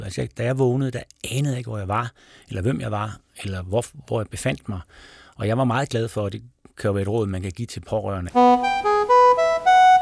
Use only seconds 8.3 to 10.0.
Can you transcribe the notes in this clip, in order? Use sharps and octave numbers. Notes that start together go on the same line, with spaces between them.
B3
G5
G#4
B4
E5
F#5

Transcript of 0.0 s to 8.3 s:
Altså, jeg, da jeg vågnede, der anede jeg ikke, hvor jeg var, eller hvem jeg var, eller hvor, hvor jeg befandt mig. Og jeg var meget glad for, at det kan jo være et råd, man kan give til pårørende.